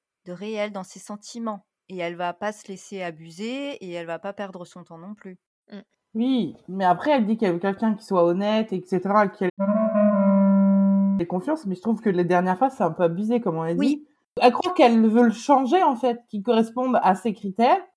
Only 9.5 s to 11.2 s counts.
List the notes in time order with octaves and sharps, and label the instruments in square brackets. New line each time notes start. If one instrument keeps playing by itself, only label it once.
[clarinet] G3
G#3
A3
G#3
G3